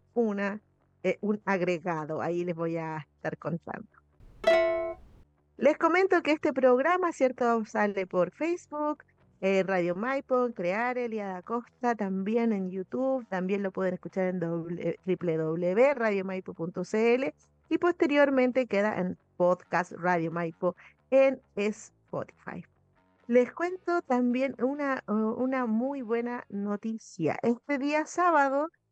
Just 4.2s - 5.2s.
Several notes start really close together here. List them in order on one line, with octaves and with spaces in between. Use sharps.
A4 E5 F4 F#5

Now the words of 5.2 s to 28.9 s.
Les comento que este programa, ¿cierto? Sale por Facebook, eh, Radio Maipo, Crear, Eliada Costa, también en YouTube, también lo pueden escuchar en www.radiomaipo.cl y posteriormente queda en podcast Radio Maipo en Spotify. Les cuento también una, una muy buena noticia. Este día sábado